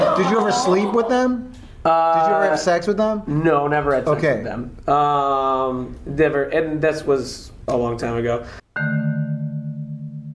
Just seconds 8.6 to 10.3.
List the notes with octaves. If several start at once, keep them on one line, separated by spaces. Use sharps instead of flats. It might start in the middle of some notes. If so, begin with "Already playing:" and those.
D3 D#3 A3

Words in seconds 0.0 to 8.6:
Did you ever sleep with them? Did you ever have sex with them? no, never had sex Okay. with them. Um, never, and this was a long time ago.